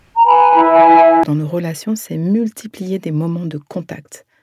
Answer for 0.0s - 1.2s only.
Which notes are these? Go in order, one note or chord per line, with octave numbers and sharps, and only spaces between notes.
A#5
B4 G#5 B5
E4
E5 G#5
E4